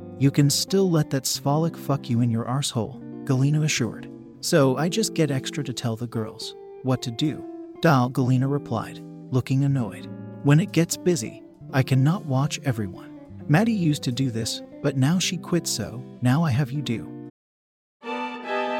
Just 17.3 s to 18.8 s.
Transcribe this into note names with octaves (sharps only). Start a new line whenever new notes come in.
B3 A#4 D5 A5
B3 G4 D#5 E5 G#5 A5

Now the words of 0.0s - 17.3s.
You can still let that svalik fuck you in your arsehole, Galena assured. So I just get extra to tell the girls what to do. Dal, Galena replied, looking annoyed. When it gets busy, I cannot watch everyone. Maddie used to do this, but now she quit, so now I have you do.